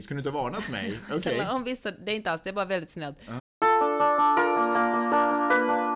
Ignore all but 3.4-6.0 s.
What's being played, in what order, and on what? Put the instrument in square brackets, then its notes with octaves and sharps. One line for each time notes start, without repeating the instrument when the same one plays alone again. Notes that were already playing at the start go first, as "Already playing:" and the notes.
[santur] F4 A4
D4
D4
D4
F4 A#4
A#3
A#3
A#3
D4 A#4
D4
A#3 B4
D4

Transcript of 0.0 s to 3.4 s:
Skulle du inte ha varnat mig? Okej. Ställa om vissa, det är inte alls, det är bara väldigt snällt.